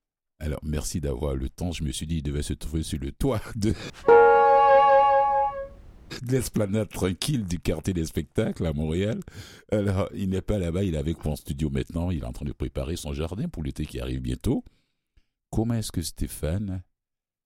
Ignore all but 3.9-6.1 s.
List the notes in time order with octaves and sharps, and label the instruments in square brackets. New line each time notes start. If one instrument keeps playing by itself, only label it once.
[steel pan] A#4 [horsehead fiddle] C#5 [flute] G#5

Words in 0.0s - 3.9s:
Alors, merci d'avoir le temps. Je me suis dit, il devait se trouver sur le toit de,